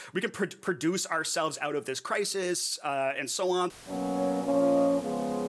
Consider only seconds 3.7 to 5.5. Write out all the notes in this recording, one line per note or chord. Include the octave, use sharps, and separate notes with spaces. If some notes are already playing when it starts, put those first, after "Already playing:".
B2 F#3 A#3 C#4
C#5
A#2 F3 A#3 C#4
D#5
C#3 F3 G#3 B3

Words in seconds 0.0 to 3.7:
we can pr- produce ourselves out of this crisis, uh, and so on.